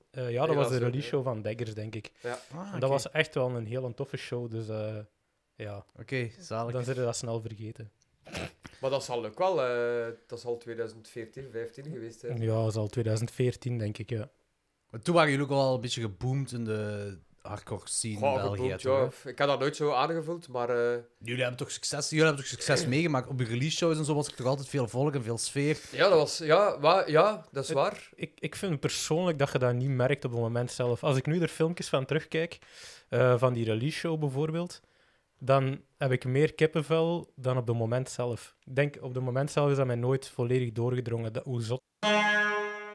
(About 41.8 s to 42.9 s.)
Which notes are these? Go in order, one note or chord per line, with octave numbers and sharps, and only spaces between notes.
G#3